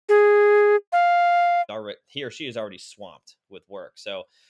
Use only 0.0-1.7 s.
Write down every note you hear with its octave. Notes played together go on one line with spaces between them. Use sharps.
G#4
F5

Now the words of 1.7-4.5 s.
already, he or she is already swamped with work. So